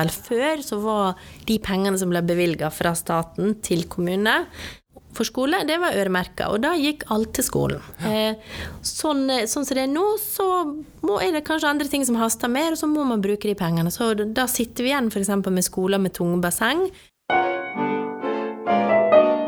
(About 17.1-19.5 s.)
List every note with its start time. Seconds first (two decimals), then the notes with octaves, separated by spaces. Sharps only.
17.29 C#4 F4 A#4 C#5 F#5
17.75 D3 G3 B3 D4
18.20 A3 C#4 F4 A4 C5
18.66 G#3 C#4 F4 A#4 D5 F5
18.89 E5
19.12 A#3 D4 F#4 D#5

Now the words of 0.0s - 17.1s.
Før så var de pengene som ble bevilga fra staten til kommunene, for skole, det var øremerka, og da gikk alt til skolen. Eh, sånn, sånn, som det er nå, så må, er det kanskje andre ting som haster mer, og så må man bruke de pengene. Så da sitter vi igjen f.eks. med skoler med tunge basseng,